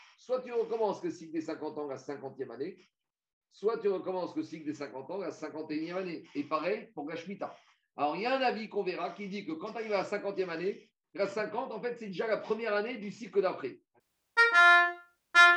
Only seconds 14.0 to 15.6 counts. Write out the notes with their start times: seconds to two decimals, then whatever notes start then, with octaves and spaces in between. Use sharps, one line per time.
14.37 A#4
14.54 F4
15.35 F4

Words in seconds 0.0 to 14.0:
Soit tu recommences le cycle des 50 ans la 50e année, soit tu recommences le cycle des 50 ans la 51e année. Et pareil pour la Shemitah. Alors, il y a un avis qu'on verra qui dit que quand tu arrives à la 50e année, la 50, en fait, c'est déjà la première année du cycle d'après.